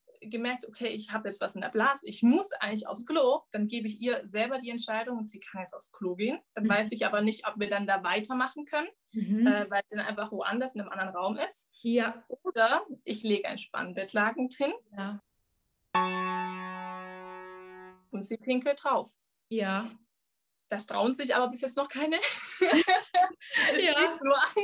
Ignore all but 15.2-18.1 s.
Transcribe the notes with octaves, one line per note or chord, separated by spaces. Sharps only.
F#3 A5 C#6